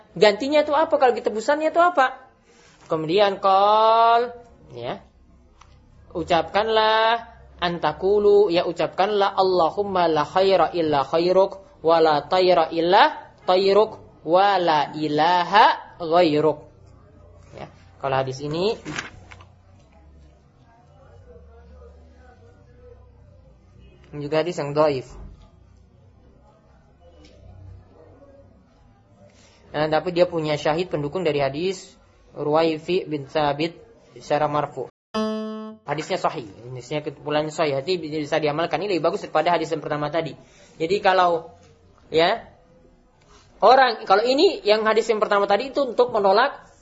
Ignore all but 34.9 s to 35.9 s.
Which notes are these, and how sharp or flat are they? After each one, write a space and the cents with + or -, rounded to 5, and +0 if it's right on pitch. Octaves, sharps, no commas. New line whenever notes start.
A3 -25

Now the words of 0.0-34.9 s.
Gantinya itu apa kalau tebusannya itu apa? Kemudian qal ya. Ucapkanlah antakulu ya ucapkanlah Allahumma la khaira illa khairuk wa la tayra illa tayruk wa la ilaha ghairuk. Ya. Kalau hadis ini juga hadis yang doif. Nah, tapi dia punya syahid pendukung dari hadis Ruwaifi bin Sabit secara marfu.